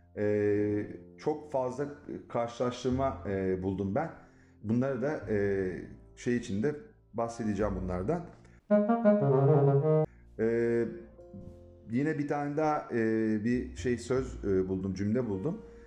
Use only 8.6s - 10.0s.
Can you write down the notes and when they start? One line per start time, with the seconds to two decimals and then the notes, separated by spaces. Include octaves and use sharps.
8.70 G#3
8.88 A#3
9.04 G#3
9.21 C#3
9.30 C3
9.39 C#3
9.47 D#3
9.54 C#3
9.66 C#3
9.78 D#3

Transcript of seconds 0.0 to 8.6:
E, çok fazla karşılaştırma e, buldum ben. Bunları da e, şey içinde bahsedeceğim bunlardan.